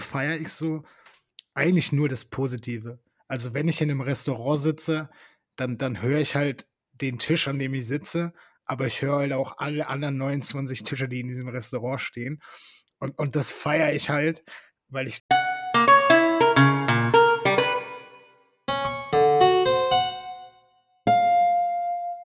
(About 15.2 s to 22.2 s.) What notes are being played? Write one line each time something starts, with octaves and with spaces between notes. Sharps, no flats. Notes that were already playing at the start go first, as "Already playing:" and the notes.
F#5
A#3
C#5
E4
A#4
C#3
A#2
A#4
G3
B4
C#4
C#6
D3
F#4
C5
F#5
F5